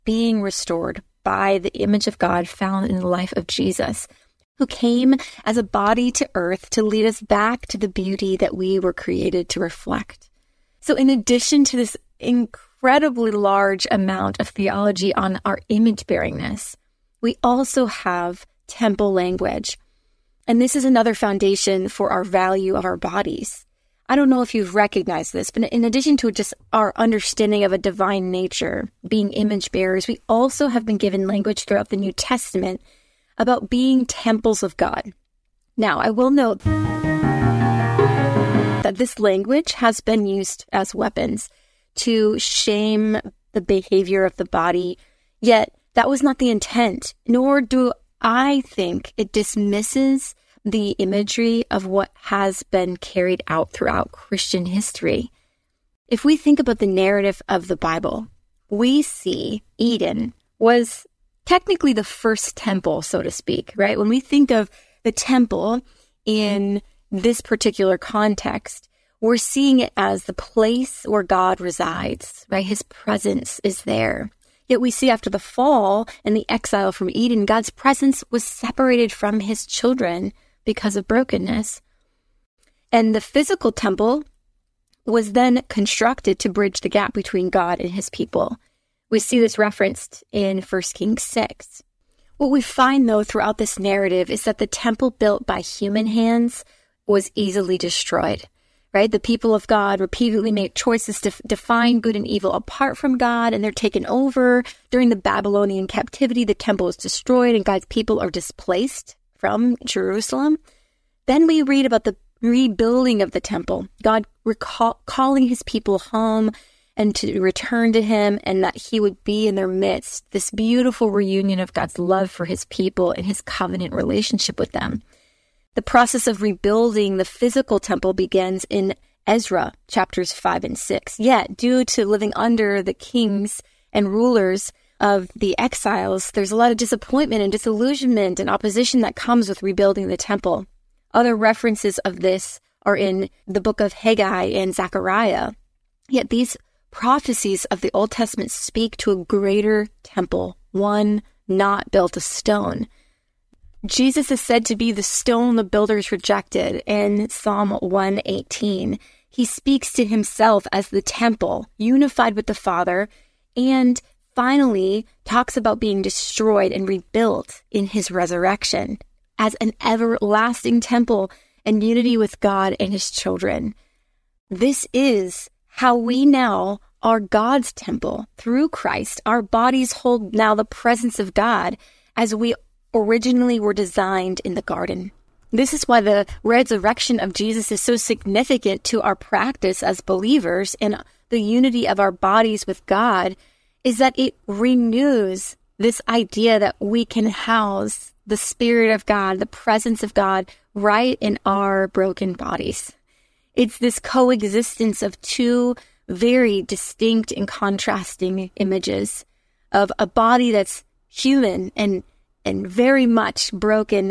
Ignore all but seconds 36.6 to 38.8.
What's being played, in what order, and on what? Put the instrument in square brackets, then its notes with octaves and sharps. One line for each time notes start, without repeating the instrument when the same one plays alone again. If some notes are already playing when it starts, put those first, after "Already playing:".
[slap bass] G#2 [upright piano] D#4
[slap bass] A#2 [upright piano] D#4
[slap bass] D#3 [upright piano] D#4
[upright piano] D#2 [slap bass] C#3
[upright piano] D#2 [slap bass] A#2
[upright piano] D#2
A#3
C#3
C#4
G#2
G#2